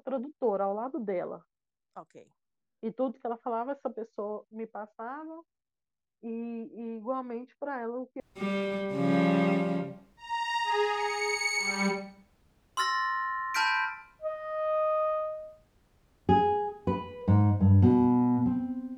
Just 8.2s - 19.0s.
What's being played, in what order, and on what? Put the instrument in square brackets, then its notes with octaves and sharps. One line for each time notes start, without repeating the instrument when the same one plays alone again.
[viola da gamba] G3
C#3 F3 G3
[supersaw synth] A#5
G#4
C#7
G3
[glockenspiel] C6 E6 F6 A6 A#6
A5 B5 F6 G6 B6 D7
[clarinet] D#5
[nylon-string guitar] G#4
B4
G#2
G2
B2
C4